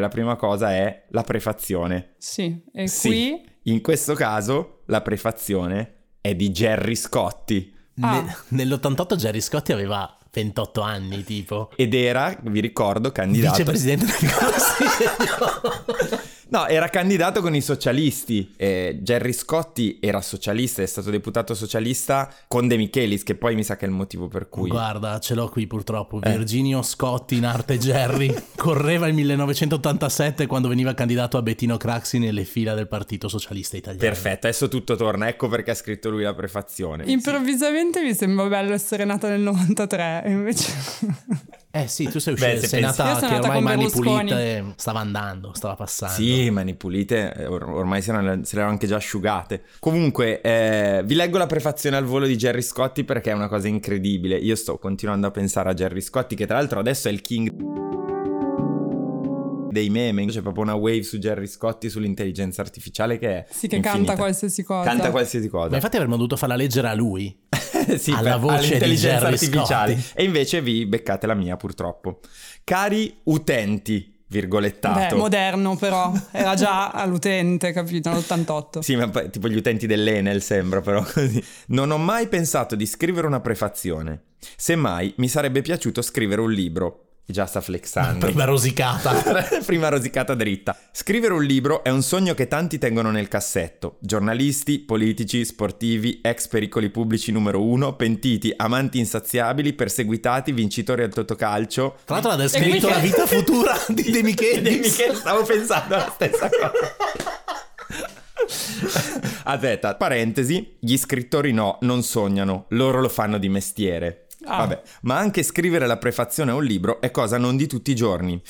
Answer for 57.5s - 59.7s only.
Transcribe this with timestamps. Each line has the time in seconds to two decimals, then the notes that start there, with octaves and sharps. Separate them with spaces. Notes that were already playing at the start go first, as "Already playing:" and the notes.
Already playing: E3 G3 A#3
57.60 D4
57.76 G4
57.92 F#4
58.09 G4
58.25 D4
58.41 C#4
58.58 D3 F3 G#3 B3
58.92 C4
59.24 C#4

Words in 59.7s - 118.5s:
dei meme. C'è proprio una wave su Gerry Scotti sull'intelligenza artificiale che è. sì che infinita. canta qualsiasi cosa. Canta qualsiasi cosa. Ma infatti avremmo dovuto farla leggere a lui. sì, alla per- voce di all'intelligenza Gerry artificiale. Scotti. E invece vi beccate la mia, purtroppo. Cari utenti, virgolettato. Beh, moderno però, era già all'utente, capito, nell'88. Sì, ma tipo gli utenti dell'Enel sembra però così. Non ho mai pensato di scrivere una prefazione. Semmai mi sarebbe piaciuto scrivere un libro. Già sta flexando. Prima rosicata. Prima rosicata dritta. Scrivere un libro è un sogno che tanti tengono nel cassetto. Giornalisti, politici, sportivi, ex pericoli pubblici numero uno, pentiti, amanti insaziabili, perseguitati, vincitori al totocalcio. Tra l'altro ha descritto la vita futura di De Michelis. De Michelis, stavo pensando alla stessa cosa. Aspetta, parentesi, gli scrittori no, non sognano, loro lo fanno di mestiere. Ah. Vabbè, ma anche scrivere la prefazione a un libro è cosa non di tutti i giorni.